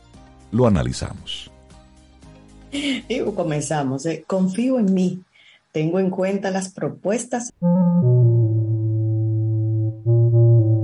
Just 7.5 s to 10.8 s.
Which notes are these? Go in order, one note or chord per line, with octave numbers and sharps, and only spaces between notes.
F3
F#3
F3
B2
A#2
A2
A#2
A#2
A2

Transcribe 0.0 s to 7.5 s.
Lo analizamos. Y comenzamos. Eh. Confío en mí. Tengo en cuenta las propuestas